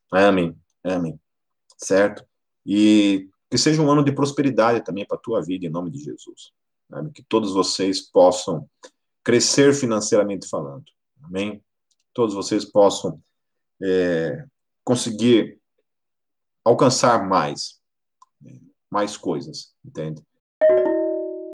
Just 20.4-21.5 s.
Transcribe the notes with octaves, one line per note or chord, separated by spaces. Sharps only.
D#5
F#4
D5
E4